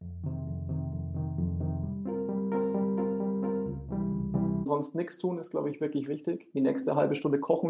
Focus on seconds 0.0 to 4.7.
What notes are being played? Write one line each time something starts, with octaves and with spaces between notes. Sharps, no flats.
F2
C3 D#3
F2
C3 D#3
F2
C3 D#3
F2
C3 D#3
G3
C4 F4 A#4
G3
C4 F4 A#4
G3
C4 F4 A#4
G3
C4 F4 A#4
C#2
C3 E3 G3
C#2
C3 E3 G3